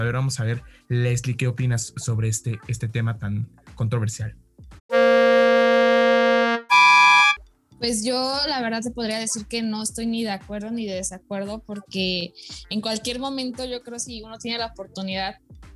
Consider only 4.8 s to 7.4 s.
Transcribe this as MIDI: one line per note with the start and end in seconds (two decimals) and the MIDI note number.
4.92 6.55 58
4.92 6.43 72
6.70 7.30 80
6.70 7.21 83
6.70 7.30 86